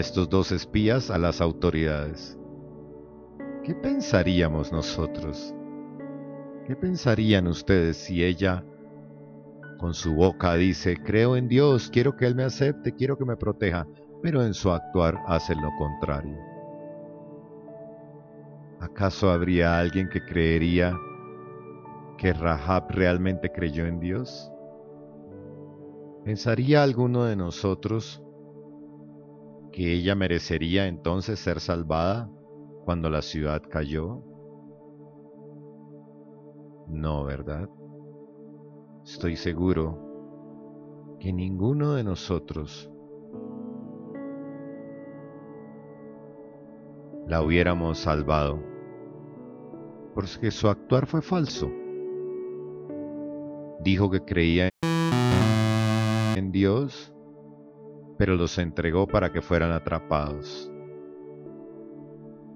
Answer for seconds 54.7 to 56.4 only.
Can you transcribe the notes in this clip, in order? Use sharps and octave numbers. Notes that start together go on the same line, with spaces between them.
E3
B2
F#2
A2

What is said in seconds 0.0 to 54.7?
estos dos espías a las autoridades. ¿Qué pensaríamos nosotros? ¿Qué pensarían ustedes si ella con su boca dice, creo en Dios, quiero que Él me acepte, quiero que me proteja, pero en su actuar hace lo contrario? ¿Acaso habría alguien que creería que Rahab realmente creyó en Dios? ¿Pensaría alguno de nosotros que ella merecería entonces ser salvada cuando la ciudad cayó? No, ¿verdad? Estoy seguro que ninguno de nosotros la hubiéramos salvado, porque su actuar fue falso. Dijo que creía